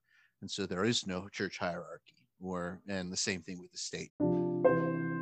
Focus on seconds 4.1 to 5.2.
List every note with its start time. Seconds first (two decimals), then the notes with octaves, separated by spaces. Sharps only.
4.20 C3 F3 D4
4.64 C3 E3 C5